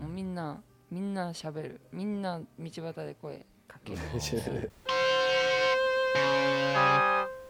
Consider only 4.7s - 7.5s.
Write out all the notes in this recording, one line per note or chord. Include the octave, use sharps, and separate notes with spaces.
C5 F#5 C6
C#3
G3 G#5 D#6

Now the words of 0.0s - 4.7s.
もうみんなみんな喋る。みんな道端で声かける。